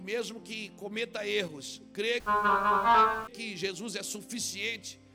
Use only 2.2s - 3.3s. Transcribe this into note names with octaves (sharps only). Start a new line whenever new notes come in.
G#3
G#3
G3
G#3
G3
A#3
A3